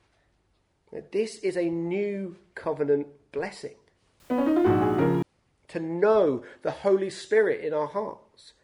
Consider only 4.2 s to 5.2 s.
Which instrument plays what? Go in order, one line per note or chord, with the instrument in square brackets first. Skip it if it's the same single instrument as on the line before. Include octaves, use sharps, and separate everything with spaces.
[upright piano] B3
C#4
D#4
F4
A#1 G#2 F3 F#4
G#4
C#3 F3 A#4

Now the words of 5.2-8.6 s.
To know the Holy Spirit in our hearts,